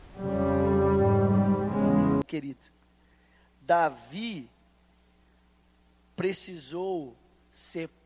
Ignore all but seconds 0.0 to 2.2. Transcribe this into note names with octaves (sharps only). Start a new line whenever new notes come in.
F2 C#3 G3
G#2
G3
E2 C#3 G#3